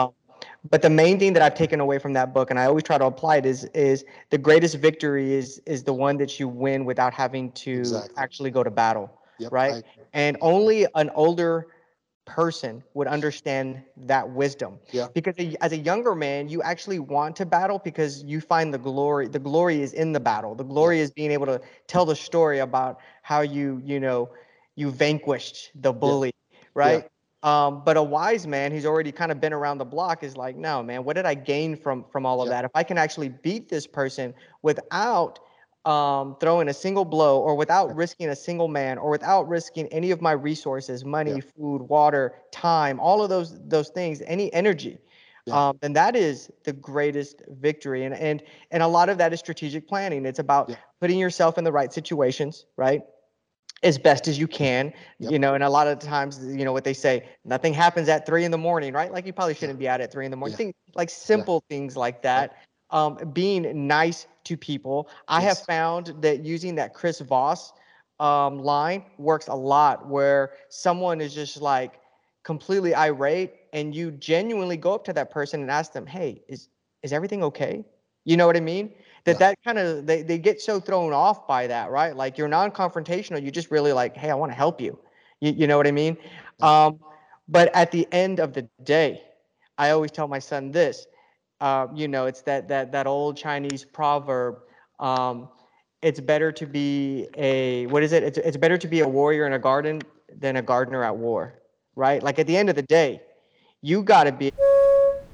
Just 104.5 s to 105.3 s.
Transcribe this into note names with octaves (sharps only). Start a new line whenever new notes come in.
C#5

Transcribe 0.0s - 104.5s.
Um, but the main thing that I've taken away from that book, and I always try to apply it, is is the greatest victory is is the one that you win without having to Exactly. actually go to battle, Yep, right? And only an older person would understand that wisdom. Yeah. Because as a younger man, you actually want to battle because you find the glory. The glory is in the battle. The glory is being able to tell the story about how you, you know, you vanquished the bully, right? Um, but a wise man who's already kind of been around the block is like, no, man, what did I gain from from all of Yeah. that? If I can actually beat this person without um, throwing a single blow or without risking a single man or without risking any of my resources, money, Yeah. food, water, time, all of those those things, any energy, Yeah. um, then that is the greatest victory. And and and a lot of that is strategic planning. It's about Yeah. putting yourself in the right situations, right? As best as you can, Yep. you know, and a lot of times, you know, what they say, nothing happens at three in the morning, right? Like you probably shouldn't be out at three in the morning. Things like simple things like that. Um, being nice to people. I have found that using that Chris Voss um, line works a lot where someone is just like completely irate and you genuinely go up to that person and ask them, hey, is, is everything okay? You know what I mean? That Yeah. that kind of, they, they get so thrown off by that, right? Like you're non-confrontational. You just really like, hey, I want to help you. you. You know what I mean? Um, but at the end of the day, I always tell my son this, uh, you know, it's that that that old Chinese proverb. Um, it's better to be a what is it? It's it's better to be a warrior in a garden than a gardener at war, right? Like at the end of the day, you got to be